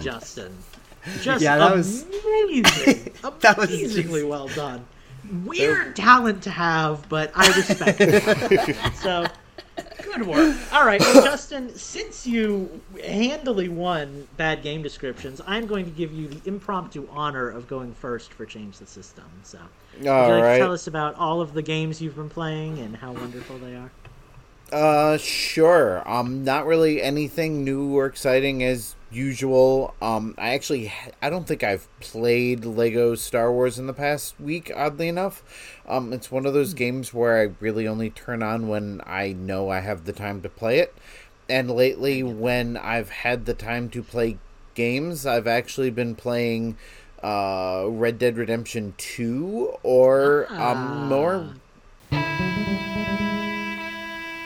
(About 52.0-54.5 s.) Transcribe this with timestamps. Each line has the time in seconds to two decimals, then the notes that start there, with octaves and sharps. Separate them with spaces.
52.12 D3 E4
52.39 F#3
52.56 G#3
52.67 G3
52.96 G#3
53.07 G3
53.20 G#3
53.79 E4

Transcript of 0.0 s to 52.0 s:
Justin. Just Yeah, that was- amazing, That was amazingly just- well done. Weird talent to have, but I respect it. So, good work. All right, well, Justin, since you handily won bad game descriptions, I'm going to give you the impromptu honor of going first for Change the System. So, would you All like to tell us about all of the games you've been playing and how wonderful they are? Uh, sure. Um, not really anything new or exciting as usual. Um, I actually, I don't think I've played Lego Star Wars in the past week. Oddly enough, um, it's one of those games where I really only turn on when I know I have the time to play it. And lately, when I've had the time to play games, I've actually been playing uh, Red Dead Redemption Two or um, more